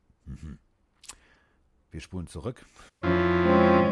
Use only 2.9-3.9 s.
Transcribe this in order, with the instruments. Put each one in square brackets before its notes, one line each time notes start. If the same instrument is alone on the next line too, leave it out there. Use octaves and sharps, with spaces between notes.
[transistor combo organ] F2 E3 F3 [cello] C#4
[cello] G#3 C#4 [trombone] C4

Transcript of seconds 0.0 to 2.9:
Mhm. Wir spulen zurück.